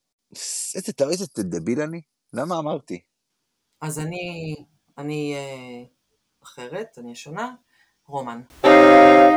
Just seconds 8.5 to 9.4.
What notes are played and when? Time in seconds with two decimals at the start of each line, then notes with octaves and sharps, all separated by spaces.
8.64 C3 D#4 C#5 F5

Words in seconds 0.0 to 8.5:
איזה טוב, איזה דביל אני? למה אמרתי? אז אני, אני אה, אחרת, אני שונה. רומן.